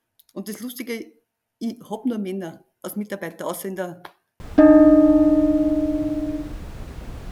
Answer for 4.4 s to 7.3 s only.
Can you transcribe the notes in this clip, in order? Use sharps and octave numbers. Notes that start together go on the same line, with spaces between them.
D4 D#4 D#5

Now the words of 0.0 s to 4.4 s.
Und das Lustige, ich habe nur Männer als Mitarbeiter, außer in der,